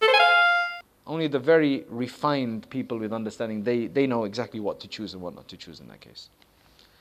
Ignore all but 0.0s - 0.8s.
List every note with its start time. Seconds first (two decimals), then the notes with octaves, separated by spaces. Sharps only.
0.02 A4
0.08 C5
0.13 G#5
0.19 F5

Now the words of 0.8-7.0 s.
Only the very refined people with understanding, they, they know exactly what to choose and what not to choose in that case.